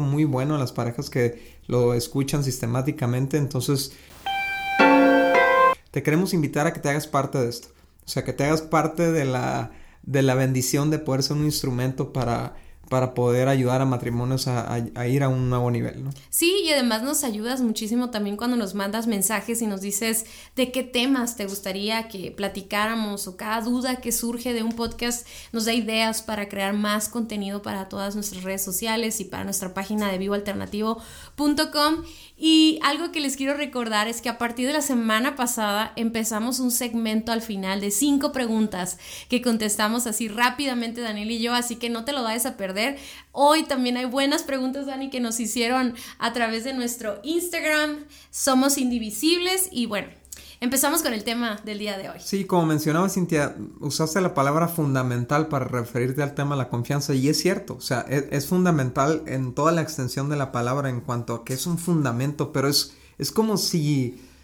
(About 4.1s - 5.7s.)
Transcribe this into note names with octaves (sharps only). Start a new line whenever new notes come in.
G5
F3 C#4 A#4 A5
B4 C5